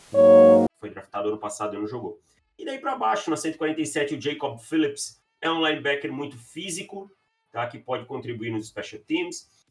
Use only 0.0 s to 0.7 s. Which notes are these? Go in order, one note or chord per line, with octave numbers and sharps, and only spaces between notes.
G#2 F#3 A#3 C#5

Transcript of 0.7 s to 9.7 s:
Foi draftado ano passado e não jogou. E daí para baixo, na 147, o Jacob Phillips é um linebacker muito físico, tá? que pode contribuir nos special teams.